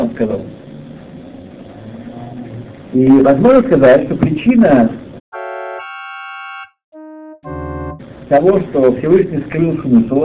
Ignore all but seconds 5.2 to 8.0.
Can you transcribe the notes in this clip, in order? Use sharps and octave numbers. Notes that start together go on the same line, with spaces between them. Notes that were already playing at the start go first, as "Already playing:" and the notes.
F#4 A4 C#5 E5 F5 G5
G5 C#6 E6 F6
D#4
D#2 C#3 D4 F#4 C5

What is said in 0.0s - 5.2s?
сам сказал. И возможно сказать, что причина